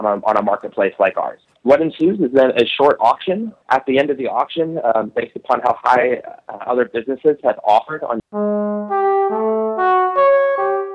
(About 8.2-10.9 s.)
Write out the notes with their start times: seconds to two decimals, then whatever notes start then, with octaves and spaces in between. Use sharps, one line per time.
8.34 G#3
8.90 G4
9.30 A3
9.77 F#4
10.16 C#5
10.58 G4